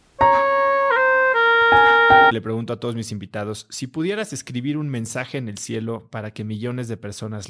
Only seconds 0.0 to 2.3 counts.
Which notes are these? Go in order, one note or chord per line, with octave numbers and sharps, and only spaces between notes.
C#5 A#5
A#4
C5
A#4
G#5
G5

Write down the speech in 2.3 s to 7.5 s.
le pregunto a todos mis invitados. Si pudieras escribir un mensaje en el cielo para que millones de personas